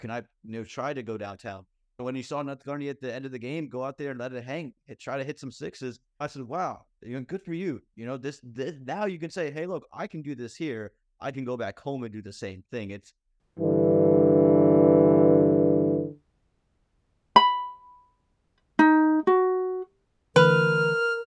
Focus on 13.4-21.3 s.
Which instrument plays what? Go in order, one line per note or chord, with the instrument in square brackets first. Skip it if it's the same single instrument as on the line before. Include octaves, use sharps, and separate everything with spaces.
[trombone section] G2 D3 E3
[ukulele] B5
D#4
F#4
[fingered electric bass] D3 E3 A3 [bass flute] A#4 [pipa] B4 [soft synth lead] F6